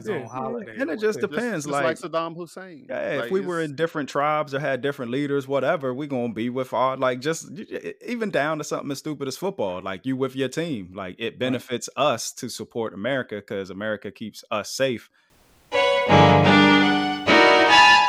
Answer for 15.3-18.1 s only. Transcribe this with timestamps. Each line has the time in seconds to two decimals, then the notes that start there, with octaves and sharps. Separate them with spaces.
15.70 B4 C#5 F#5
16.07 G2 D3 E3 F3 G#3 A#3
16.41 G3 D4 G#4 A#4
16.82 F#5
17.25 D#4 E4 F#4 A#4 D5
17.68 G#5 A5 B5 F6 G#6 A6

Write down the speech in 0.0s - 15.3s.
his own holiday. And it just depends. Just, like, just like Saddam Hussein. Yeah, Like, if we were in different tribes or had different leaders, whatever, we're gonna be with our like just even down to something as stupid as football. Like you with your team, like it benefits us to support America because America keeps us safe.